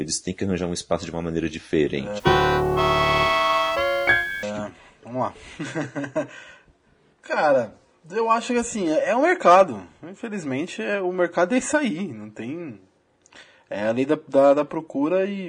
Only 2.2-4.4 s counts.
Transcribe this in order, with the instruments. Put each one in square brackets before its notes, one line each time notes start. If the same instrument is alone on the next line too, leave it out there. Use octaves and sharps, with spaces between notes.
[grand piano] D1 F#4 [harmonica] C4 B4 G5
[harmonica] D#3 E5 C#6
[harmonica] F4 [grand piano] C#5
[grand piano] G6 G#6 C#7